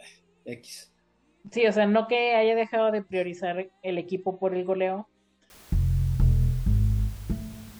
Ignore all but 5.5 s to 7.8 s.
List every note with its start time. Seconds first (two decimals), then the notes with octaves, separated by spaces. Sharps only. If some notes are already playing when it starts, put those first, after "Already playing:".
5.72 F1
6.20 E1
6.66 G#1
7.30 A3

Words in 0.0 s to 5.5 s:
X. Sí, o sea, no que haya dejado de priorizar el equipo por el goleo,